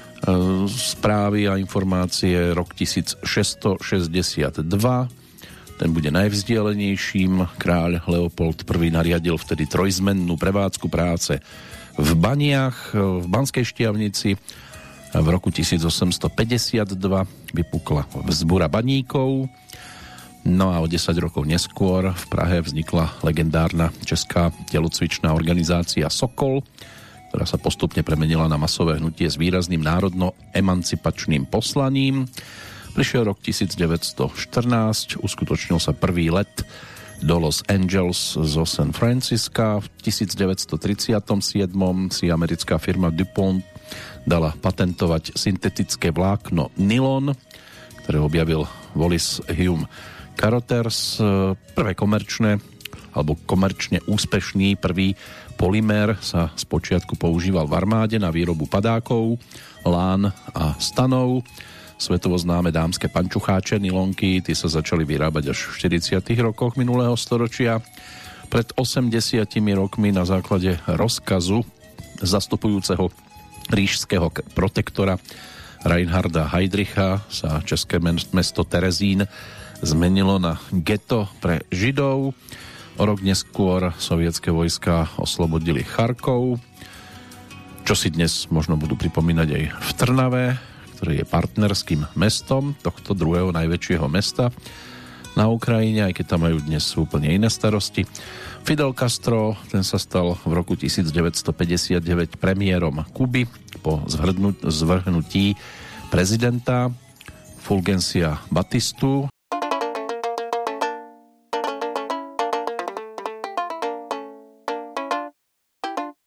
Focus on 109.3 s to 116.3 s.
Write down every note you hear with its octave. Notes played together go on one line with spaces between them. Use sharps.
D4 F4
D4 F4
C#4 E4
A#3 D4
A3 C#4
A#3
A#3
A#3
A#3
A3 C#4
A#3 D4
A#3 D4
D4
A3 C#4
A#3 D4
A3 C#4
C#4 E4
A#3 D4
A#3 D4
A#3
F3
G3
A3
G3
A3
G4
F4
E4
A#3 D4
A3 C#4
A#3 D4
C#4 E4
D4 F4
E4 G4
D4 F4